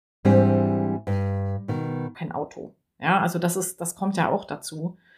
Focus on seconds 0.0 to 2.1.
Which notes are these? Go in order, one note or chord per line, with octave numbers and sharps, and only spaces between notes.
G#2 E3 G3 C4 D4
G2
B2 D#3